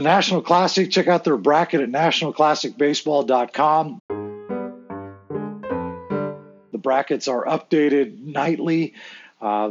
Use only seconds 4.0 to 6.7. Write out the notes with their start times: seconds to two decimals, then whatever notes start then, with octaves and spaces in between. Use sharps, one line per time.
4.10 G#2 G#4
4.49 G3 B3
4.90 G2
5.30 D3 G#3
5.63 C5
5.69 F2 B4
6.10 D3 G3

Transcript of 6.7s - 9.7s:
The brackets are updated nightly uh,